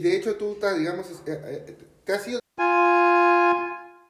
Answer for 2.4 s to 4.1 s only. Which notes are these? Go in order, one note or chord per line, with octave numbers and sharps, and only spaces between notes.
F4 G#5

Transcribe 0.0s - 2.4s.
y de hecho tú, digamos, eh, eh, te ha sido